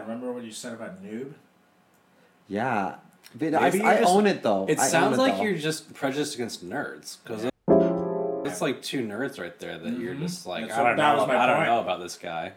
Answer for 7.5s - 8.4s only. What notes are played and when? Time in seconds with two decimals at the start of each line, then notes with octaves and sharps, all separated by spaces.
7.68 F3 G#3 C#4 E4 G4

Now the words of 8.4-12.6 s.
that's like two nerds right there that you're mm-hmm. just like That's I don't know. I don't point. know about this guy.